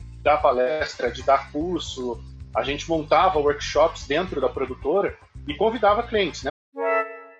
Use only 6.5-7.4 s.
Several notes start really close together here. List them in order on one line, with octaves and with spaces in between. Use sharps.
C#4 A#4 E5 A4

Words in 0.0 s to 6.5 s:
dar palestra, de dar curso. A gente montava workshops dentro da produtora e convidava clientes, né?